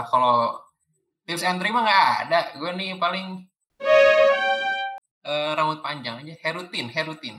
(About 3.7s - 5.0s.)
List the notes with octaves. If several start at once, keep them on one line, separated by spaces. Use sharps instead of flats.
C#5 D#5
G5